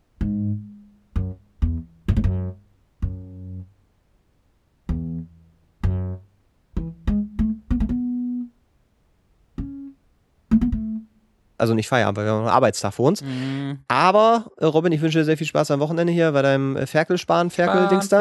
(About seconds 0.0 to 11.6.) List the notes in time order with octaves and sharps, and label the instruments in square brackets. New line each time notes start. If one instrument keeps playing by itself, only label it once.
[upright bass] G#2
F#2
E2
F#2
G#2
F#2
F#2
E2
F#2
E3
G#3
A3
B3
A3
B3
C#4
A3
B3
A3